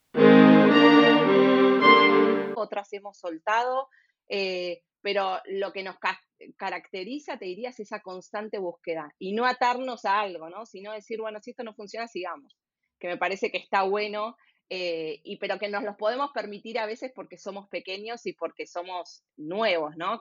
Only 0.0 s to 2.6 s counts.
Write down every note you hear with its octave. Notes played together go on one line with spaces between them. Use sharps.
D#3 G#3 C4
D#3 A#3 D4 A#5
G3 C4
D3 G3 A#3 D4 C6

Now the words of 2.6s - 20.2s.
otras hemos soltado, eh, pero lo que nos caracteriza, te diría, es esa constante búsqueda y no atarnos a algo, ¿no? Sino decir, bueno, si esto no funciona, sigamos, que me parece que está bueno, eh, y pero que nos los podemos permitir a veces porque somos pequeños y porque somos nuevos, ¿no?